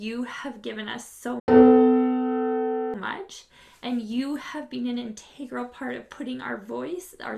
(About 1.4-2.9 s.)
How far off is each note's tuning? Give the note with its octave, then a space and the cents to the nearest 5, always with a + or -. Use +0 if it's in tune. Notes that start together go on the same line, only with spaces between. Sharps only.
B3 +45 A4 +10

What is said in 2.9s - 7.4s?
much. And you have been an integral part of putting our voice, our